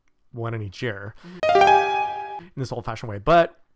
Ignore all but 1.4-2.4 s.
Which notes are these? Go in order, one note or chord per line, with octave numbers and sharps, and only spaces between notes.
D#5
F5
G4
G5
G#5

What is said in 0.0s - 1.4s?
one in each ear mm-hmm.